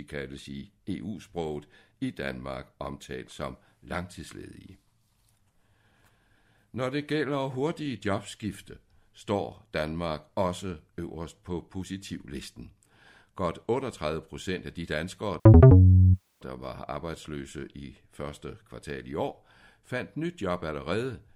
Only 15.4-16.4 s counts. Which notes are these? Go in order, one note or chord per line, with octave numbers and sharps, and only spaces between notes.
A2
E2
C3
F#2